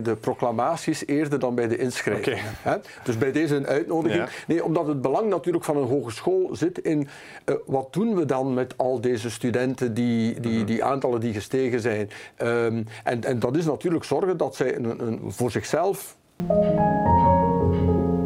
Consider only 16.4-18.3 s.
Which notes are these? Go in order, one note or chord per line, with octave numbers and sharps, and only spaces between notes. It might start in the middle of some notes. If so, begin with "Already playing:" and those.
Already playing: F3
G#3 D#5
D#3
G#5
C#4
F2 A#5
F2 C#5
C#3 A#4
F2 G#4
F2
G#4
F3